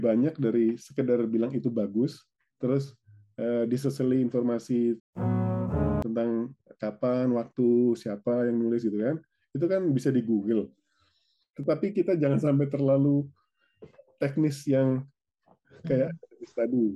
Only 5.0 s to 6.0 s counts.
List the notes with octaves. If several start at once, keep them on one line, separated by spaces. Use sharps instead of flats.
A2 F#3 B3
D#2 A2 D3 G#3